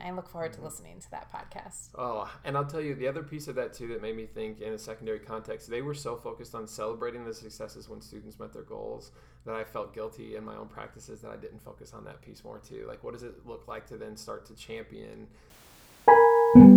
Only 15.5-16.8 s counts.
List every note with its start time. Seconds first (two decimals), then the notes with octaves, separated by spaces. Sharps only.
16.08 A#4 G#5 B5
16.55 G3 B3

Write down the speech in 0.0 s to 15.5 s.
I look forward to mm-hmm. listening to that podcast. Oh, and I'll tell you the other piece of that too that made me think in a secondary context, they were so focused on celebrating the successes when students met their goals that I felt guilty in my own practices that I didn't focus on that piece more too. Like what does it look like to then start to champion